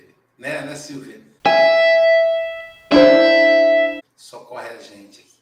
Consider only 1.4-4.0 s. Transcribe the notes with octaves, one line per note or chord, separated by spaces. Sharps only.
E5 G#5
D4 E4 C5 E5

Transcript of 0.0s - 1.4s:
Né, né Silvia?